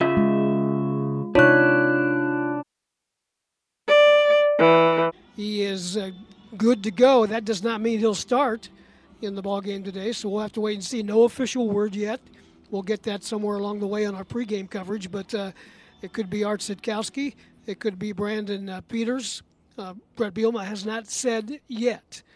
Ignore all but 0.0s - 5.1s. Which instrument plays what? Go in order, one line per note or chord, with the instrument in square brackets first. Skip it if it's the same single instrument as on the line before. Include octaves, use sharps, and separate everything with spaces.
[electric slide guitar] C#3 E5 [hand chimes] F4
[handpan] G#3
[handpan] C3 D#4 C#5 [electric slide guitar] D4 [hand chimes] F4 F#6
[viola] D5
E3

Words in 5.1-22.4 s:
He is uh, good to go. That does not mean he'll start in the ball game today, so we'll have to wait and see. No official word yet. We'll get that somewhere along the way on our pregame coverage, but uh, it could be Art Sitkowski. It could be Brandon uh, Peters. Uh, Bret Bielema has not said yet.